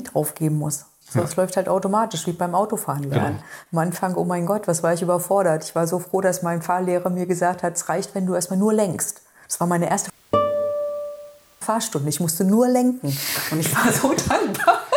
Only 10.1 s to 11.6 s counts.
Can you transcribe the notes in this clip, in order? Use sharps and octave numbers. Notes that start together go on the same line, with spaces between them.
D5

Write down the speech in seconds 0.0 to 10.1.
drauf geben muss. So, ja. Es läuft halt automatisch, wie beim Autofahren lernen. Genau. Am Anfang, oh mein Gott, was war ich überfordert. Ich war so froh, dass mein Fahrlehrer mir gesagt hat, es reicht, wenn du erstmal nur lenkst. Das war meine erste